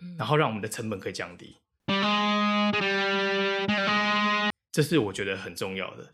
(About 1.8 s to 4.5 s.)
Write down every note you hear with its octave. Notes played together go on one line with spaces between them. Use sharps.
G3
G#3
G#3
G3
G#3
G3
G#3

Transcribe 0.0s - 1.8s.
然后让我们的成本可以降低？